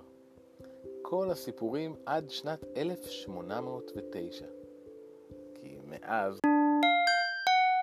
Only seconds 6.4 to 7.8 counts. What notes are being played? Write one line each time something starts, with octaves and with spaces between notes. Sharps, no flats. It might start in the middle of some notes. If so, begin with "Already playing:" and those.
D4
F5
G6
F#5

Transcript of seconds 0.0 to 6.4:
כל הסיפורים עד שנת 1809. מאז